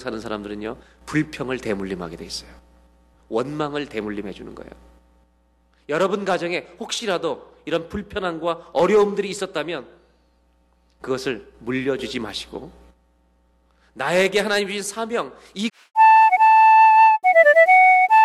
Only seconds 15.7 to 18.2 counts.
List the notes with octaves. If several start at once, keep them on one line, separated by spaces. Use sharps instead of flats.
A5
F#5
A5
F#5
E5
D5
E5
F#5
A5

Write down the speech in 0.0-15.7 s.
사는 사람들은요 불평을 대물림하게 돼 있어요. 원망을 대물림해 주는 거예요. 여러분 가정에 혹시라도 이런 불편함과 어려움들이 있었다면 그것을 물려주지 마시고 나에게 하나님 주신 사명, 이